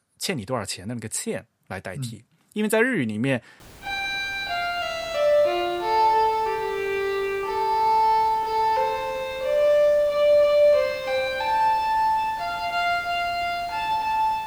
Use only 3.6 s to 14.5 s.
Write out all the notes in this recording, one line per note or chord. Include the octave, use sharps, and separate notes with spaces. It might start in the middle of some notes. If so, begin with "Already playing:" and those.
G5
F5
E5
D5
F4
A4
A4
G4
A4
A4
C5
D5
D5
D5
C5
G5
A5
F5
F5
F5
A5
A5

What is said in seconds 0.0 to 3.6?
欠你多少钱的那个欠来代替，因为在日语里面，